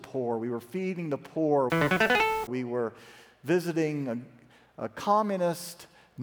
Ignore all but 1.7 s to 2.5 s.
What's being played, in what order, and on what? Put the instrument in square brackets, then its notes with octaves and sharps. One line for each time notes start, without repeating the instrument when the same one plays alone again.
[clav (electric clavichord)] E3
D3
F#3
A3
B3
G#4
A4